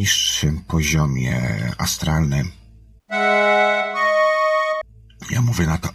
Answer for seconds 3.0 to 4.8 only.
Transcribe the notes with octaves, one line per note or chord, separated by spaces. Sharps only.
G#3 E5 F#5
D#5 C#6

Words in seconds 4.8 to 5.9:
Ja mówię na to